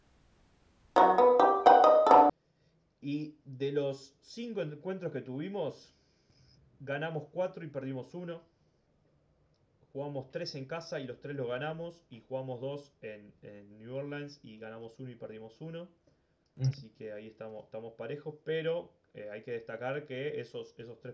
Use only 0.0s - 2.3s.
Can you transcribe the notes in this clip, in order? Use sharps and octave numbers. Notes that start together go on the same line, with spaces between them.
F#3 F#4
B3
G4
F#5 G5
D#5
D3 A4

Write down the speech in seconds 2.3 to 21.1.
Y de los 5 encuentros que tuvimos, ganamos 4 y perdimos 1. Jugamos 3 en casa y los 3 los ganamos. Y jugamos 2 en, en New Orleans y ganamos 1 y perdimos 1 Así que ahí estamos, estamos parejos, pero eh, hay que destacar que esos, esos tres